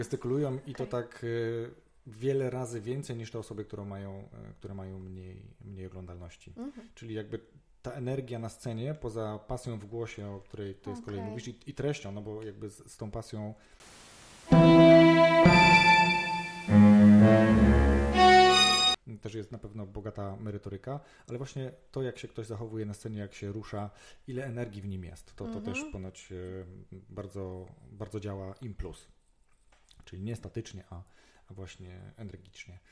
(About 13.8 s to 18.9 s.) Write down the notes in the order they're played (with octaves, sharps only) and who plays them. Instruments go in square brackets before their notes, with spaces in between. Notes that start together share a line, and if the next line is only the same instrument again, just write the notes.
[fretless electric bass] E3 C4 [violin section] E4
[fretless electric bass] F3 [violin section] A5 D7
[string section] G#2
A2
C#2
F#4
D#6